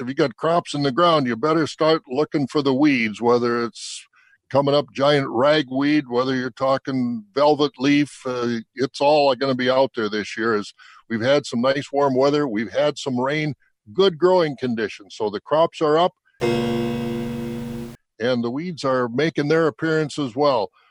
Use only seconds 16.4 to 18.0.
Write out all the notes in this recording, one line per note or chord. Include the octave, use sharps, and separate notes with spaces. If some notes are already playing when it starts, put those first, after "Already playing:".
C#2 A#2 A#3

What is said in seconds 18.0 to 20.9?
and the weeds are making their appearance as well.